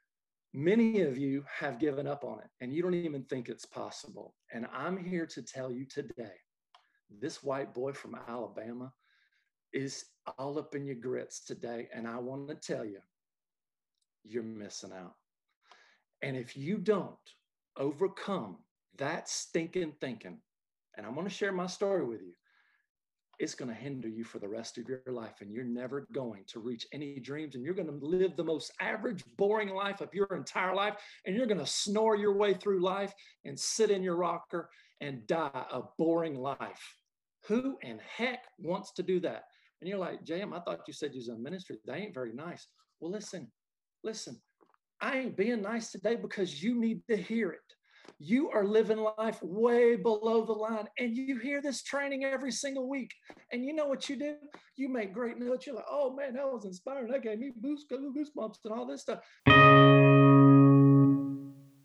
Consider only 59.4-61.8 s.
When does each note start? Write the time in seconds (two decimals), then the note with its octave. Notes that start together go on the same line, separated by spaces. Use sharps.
59.47 C#3 D#5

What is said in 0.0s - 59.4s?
Many of you have given up on it and you don't even think it's possible. And I'm here to tell you today this white boy from Alabama is all up in your grits today. And I want to tell you, you're missing out. And if you don't overcome that stinking thinking, and I'm going to share my story with you, it's going to hinder you for the rest of your life and you're never going to reach any dreams and you're going to live the most average boring life of your entire life and you're going to snore your way through life and sit in your rocker and die a boring life. Who in heck wants to do that? And you're like jm i thought you said you was in ministry they ain't very nice. Well listen listen i ain't being nice today because you need to hear it you are living life way below the line and you hear this training every single week. And you know what you do? You make great notes. You're like oh man that was inspiring. That gave me goosebumps and all this stuff.